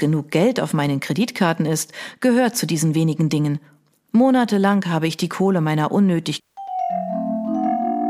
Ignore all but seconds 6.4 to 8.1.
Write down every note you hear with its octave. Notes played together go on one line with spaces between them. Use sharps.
G5
F#5
F5
F#3 E5
A3 C4
A3
C4 D#4
F#5
A#3 F5
D4 F4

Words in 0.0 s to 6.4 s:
genug Geld auf meinen Kreditkarten ist, gehört zu diesen wenigen Dingen Monatelang habe ich die Kohle meiner unnötig